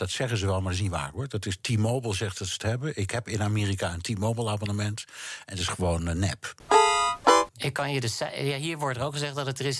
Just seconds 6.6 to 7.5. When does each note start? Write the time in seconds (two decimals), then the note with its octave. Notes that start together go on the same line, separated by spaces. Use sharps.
6.71 G#4 A4 F5 B5 D#6
7.27 E4 G4 B4 D5 G#5 C6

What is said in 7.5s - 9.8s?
Ik kan je de, ja, hier wordt er ook gezegd dat het er is.